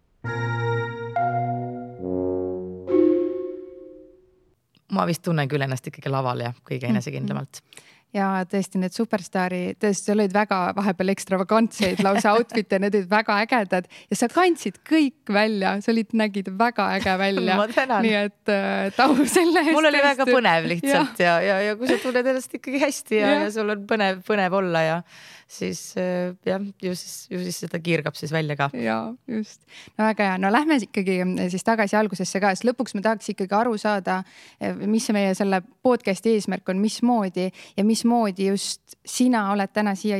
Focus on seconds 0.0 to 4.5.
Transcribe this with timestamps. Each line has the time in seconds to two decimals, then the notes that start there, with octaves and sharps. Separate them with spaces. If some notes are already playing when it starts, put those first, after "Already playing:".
0.24 A#2 C4 A#4 G#5 A#6
1.16 B2 F5
2.00 F#2
2.87 D#4 F4 F#4 C5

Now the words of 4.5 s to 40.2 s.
ma vist tunnen küll ennast ikkagi laval ja kõige mhm. enesekindlamalt mm. -hmm ja tõesti need superstaari, tõesti, sul olid väga vahepeal ekstravagantseid lausa outfit'e, need olid väga ägedad ja sa kandsid kõik välja, sa olid, nägid väga äge välja. nii et äh, au selle eest. mul oli väga põnev lihtsalt ja, ja, ja, ja kui sa tunned ennast ikkagi hästi ja, ja., ja sul on põnev, põnev olla ja siis äh, jah, ju siis, ju siis seda kiirgab siis välja ka. ja just, no väga hea, no lähme ikkagi äh, siis tagasi algusesse ka, sest lõpuks ma tahaks ikkagi aru saada, äh, mis meie selle podcast'i eesmärk on, mismoodi ja mismoodi just sina oled täna siia